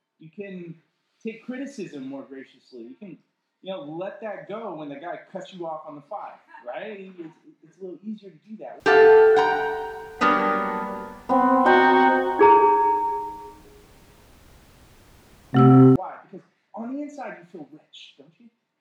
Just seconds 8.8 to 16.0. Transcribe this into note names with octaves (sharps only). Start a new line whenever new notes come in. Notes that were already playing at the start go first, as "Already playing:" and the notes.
G4 A4 F5 F#5
F#5 G5 A#5
F#3 G3 A#3 B3 D4
B3 C4
F#4 D#5 G5 A#5
D#4 G#4 A#5
C3 A3 G4 E6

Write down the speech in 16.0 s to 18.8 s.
Why? Because on the inside you feel rich, don't you?